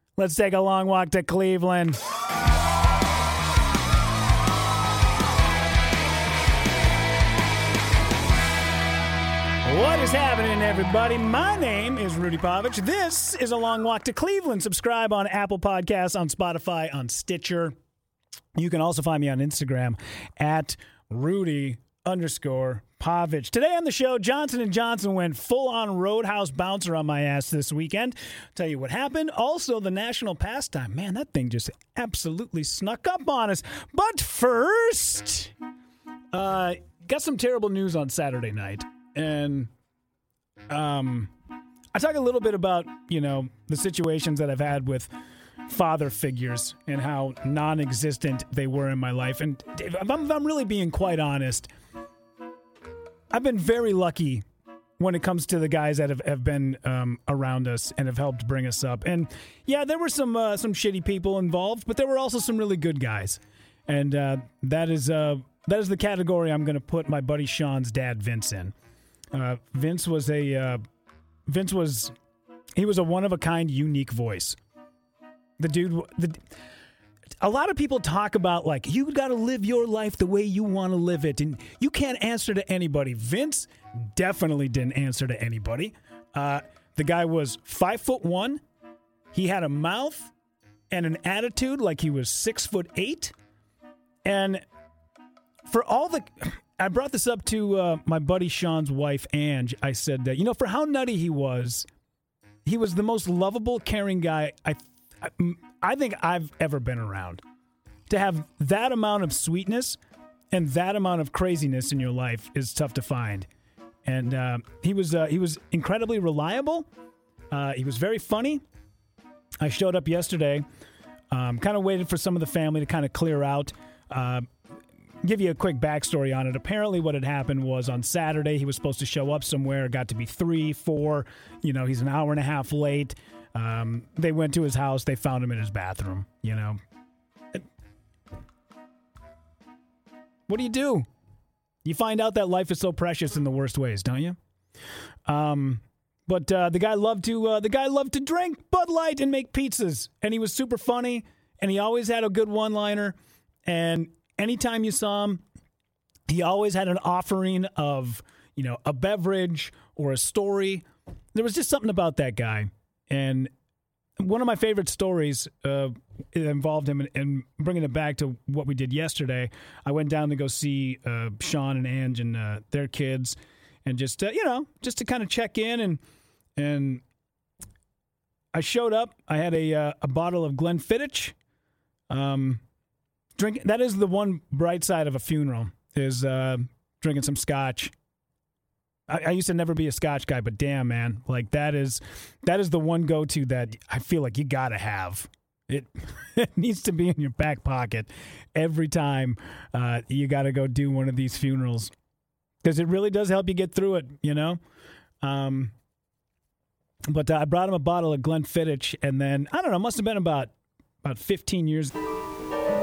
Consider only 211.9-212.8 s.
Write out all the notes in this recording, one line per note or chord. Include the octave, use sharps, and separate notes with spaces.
D#4 G4 A4 B5
D6
B3
G4 A#4 C#5 D5 G5 A5
G#3 B4 D#5 A6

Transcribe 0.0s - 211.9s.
Let's take a long walk to Cleveland. What is happening, everybody? My name is Rudy Pavich. This is a long walk to Cleveland. Subscribe on Apple Podcasts, on Spotify, on Stitcher. You can also find me on Instagram at Rudy underscore Pavich. Today on the show, Johnson and Johnson went full on roadhouse bouncer on my ass this weekend. Tell you what happened. Also, the national pastime. Man, that thing just absolutely snuck up on us. But first, uh, got some terrible news on Saturday night, and um, I talk a little bit about you know the situations that I've had with father figures and how non-existent they were in my life. And if I'm, if I'm really being quite honest, I've been very lucky when it comes to the guys that have, have been um, around us and have helped bring us up. And yeah, there were some uh, some shitty people involved, but there were also some really good guys. And uh, that is uh, that is the category I'm going to put my buddy Sean's dad, Vince, in. Uh, Vince was a uh, Vince was he was a one of a kind, unique voice. The dude, the a lot of people talk about like you got to live your life the way you want to live it and you can't answer to anybody. Vince definitely didn't answer to anybody. Uh, the guy was five foot one. He had a mouth and an attitude like he was six foot eight. And for all the i brought this up to uh, my buddy sean's wife ange. I said that you know for how nutty he was he was the most lovable caring guy i I, think I've ever been around. To have that amount of sweetness and that amount of craziness in your life is tough to find. And uh, he was uh, he was incredibly reliable. Uh, he was very funny. I showed up yesterday. Um, kind of waited for some of the family to kind of clear out. Uh, give you a quick backstory on it. Apparently, what had happened was on Saturday he was supposed to show up somewhere. Got to be three, four. You know, he's an hour and a half late. Um, they went to his house. They found him in his bathroom. You know, what do you do? You find out that life is so precious in the worst ways, don't you? Um, but uh, the guy loved to uh, the guy loved to drink Bud Light and make pizzas, and he was super funny, and he always had a good one liner. And anytime you saw him, he always had an offering of you know a beverage or a story. There was just something about that guy and one of my favorite stories uh, involved him in, bringing it back to what we did yesterday. I went down to go see uh, Sean and Ange and uh, their kids, and just uh, you know, just to kind of check in and and I showed up. I had a uh, a bottle of Glenfiddich. Um, drink that is the one bright side of a funeral is uh, drinking some scotch I, used to never be a Scotch guy, but damn, man, like that is that is the one go to that I feel like you gotta have. It, it needs to be in your back pocket every time uh, you got to go do one of these funerals because it really does help you get through it, you know. Um, but uh, I brought him a bottle of Glenfiddich, and then I don't know, must have been about about 15 years